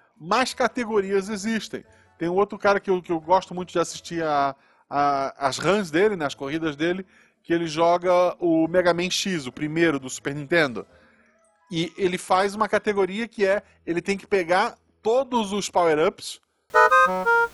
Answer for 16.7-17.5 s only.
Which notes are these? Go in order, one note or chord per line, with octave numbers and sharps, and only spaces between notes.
A4 B4 D#5
C5 D#6
F#3
A#4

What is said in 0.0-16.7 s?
mais categorias existem. Tem um outro cara que eu, que eu gosto muito de assistir a, a- as runs dele, né, as corridas dele, que ele joga o Mega Man X, o primeiro do Super Nintendo. E ele faz uma categoria que é, ele tem que pegar todos os power-ups,